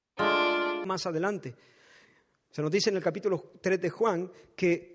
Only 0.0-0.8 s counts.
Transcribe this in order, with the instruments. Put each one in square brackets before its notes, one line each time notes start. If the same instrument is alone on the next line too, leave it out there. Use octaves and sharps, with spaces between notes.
[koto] G#3 A3 [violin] D4 [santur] F4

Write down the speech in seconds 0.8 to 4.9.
más adelante. Se nos dice en el capítulo 3 de Juan que